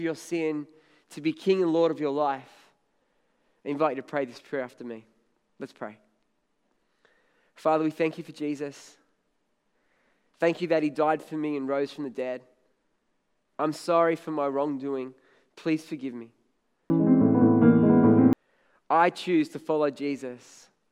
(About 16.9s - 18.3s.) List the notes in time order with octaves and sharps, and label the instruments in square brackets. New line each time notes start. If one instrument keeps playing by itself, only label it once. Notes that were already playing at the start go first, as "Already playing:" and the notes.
Already playing: [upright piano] E3 C#4
G#3
C4
A2
B3
A2
E3 A#3
G#3
B3
A2
C4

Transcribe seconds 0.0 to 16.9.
your sin to be King and Lord of your life, I invite you to pray this prayer after me. Let's pray. Father, we thank you for Jesus. Thank you that he died for me and rose from the dead. I'm sorry for my wrongdoing. Please forgive me.